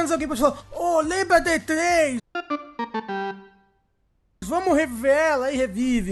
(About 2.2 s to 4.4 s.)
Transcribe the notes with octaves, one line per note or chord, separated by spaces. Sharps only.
F4
D4
A#3
A3
G3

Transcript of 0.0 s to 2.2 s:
é. anos alguém pode falar, ô, lembra da E3?